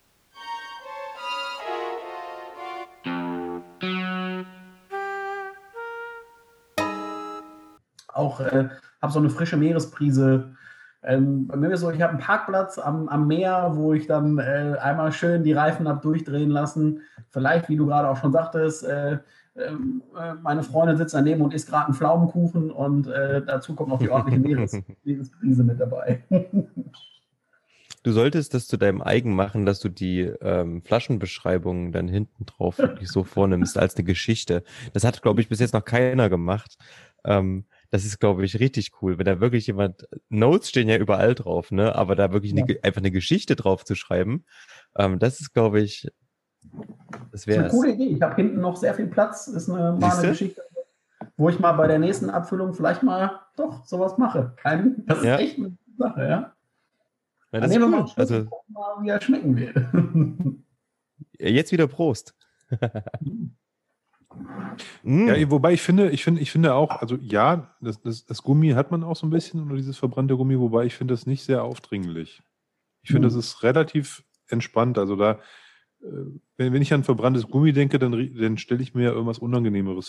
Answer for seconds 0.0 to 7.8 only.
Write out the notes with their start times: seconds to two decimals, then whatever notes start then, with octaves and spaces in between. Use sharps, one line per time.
0.35 A#5 C#6 G6
0.82 C5 C#5 A5
1.20 C#5 B5 D#6 F6
1.63 F4 F#4 G#4 A#4 D#5 E5
2.00 F4 F#4 A4 C5 D#5
2.55 F4 F#4 D5 C6 D6
3.06 F2
3.83 F#3
4.91 G4
5.74 A#4
6.78 D#4 G#4 D#5 B5 E6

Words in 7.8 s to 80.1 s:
auch, äh, habe so eine frische Meeresprise. Ähm, bei mir ist so, ich habe einen Parkplatz am, am Meer, wo ich dann äh, einmal schön die Reifen habe durchdrehen lassen. Vielleicht, wie du gerade auch schon sagtest, äh, ähm, äh, meine Freundin sitzt daneben und isst gerade einen Pflaumenkuchen und äh, dazu kommt noch die ordentliche Meeres Meeresprise mit dabei. Du solltest das zu deinem eigen machen, dass du die ähm, Flaschenbeschreibungen dann hinten drauf wirklich so vornimmst als eine Geschichte. Das hat, glaube ich, bis jetzt noch keiner gemacht. Ähm, das ist, glaube ich, richtig cool, wenn da wirklich jemand, Notes stehen ja überall drauf, ne, aber da wirklich eine, Ja. Ge- einfach eine Geschichte drauf zu schreiben, ähm, das ist, glaube ich, das wäre eine coole Idee. Ich habe hinten noch sehr viel Platz. Ist eine, mal eine Geschichte, wo ich mal bei der nächsten Abfüllung vielleicht mal doch sowas mache. Kein, das Ja. ist echt eine Sache, ja. Dann das ist wir mal cool. Schluck Also mal, wie er schmecken will. jetzt wieder Prost. Mm. Ja, wobei ich finde, ich finde, ich finde auch, also ja, das, das, das Gummi hat man auch so ein bisschen oder dieses verbrannte Gummi, wobei ich finde das nicht sehr aufdringlich. Ich finde, das ist relativ entspannt. Also da, äh, wenn, wenn ich an verbranntes Gummi denke, dann, dann stelle ich mir ja irgendwas Unangenehmeres